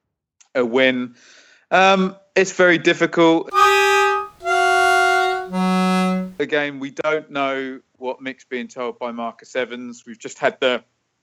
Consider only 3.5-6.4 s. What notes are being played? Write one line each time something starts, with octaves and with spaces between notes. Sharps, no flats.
G4 G#5 D#6
F#4 F5
F#3